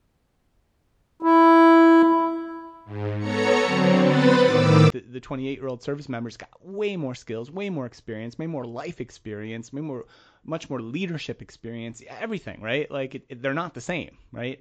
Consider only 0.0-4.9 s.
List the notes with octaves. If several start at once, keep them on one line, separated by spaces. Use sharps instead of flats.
E4
G#2
B3 A4 C#5 A#5 C#7
D3 F#3 C4
B3 B4 C5 F#5 B5 A6
A2 D#3 D6 E6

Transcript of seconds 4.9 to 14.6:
The, the 28 year old service member's got way more skills, way more experience, way more life experience, way more, much more leadership experience, everything, right? Like it, it, they're not the same, right?